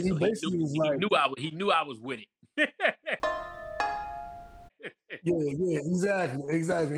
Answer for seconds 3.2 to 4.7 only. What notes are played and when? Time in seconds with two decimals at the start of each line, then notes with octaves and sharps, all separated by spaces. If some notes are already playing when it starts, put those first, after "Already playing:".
3.23 F4 D#5 E5 A6
3.80 G#4 F5